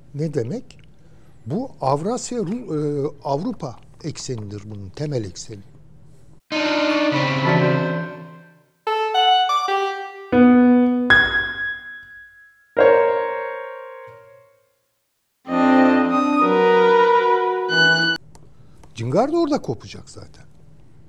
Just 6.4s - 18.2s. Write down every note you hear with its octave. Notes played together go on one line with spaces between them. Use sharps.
D4 D#4 F4
D5 C#6
C#3 C4 B5
E3 F#4 D5 A5
C5
A4
F#5
D6
G4
B3
G#6
A#4 C5 C#5
F2 C4 D4 D#5
D4 D#6
F#3 A#4 B4
F#4
E3 F#6